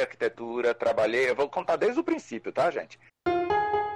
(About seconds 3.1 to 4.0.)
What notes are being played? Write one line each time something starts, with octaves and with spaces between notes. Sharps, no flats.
F4
G#4
G#4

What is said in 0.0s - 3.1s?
arquitetura, trabalhei, eu vou contar desde o princípio, tá, gente?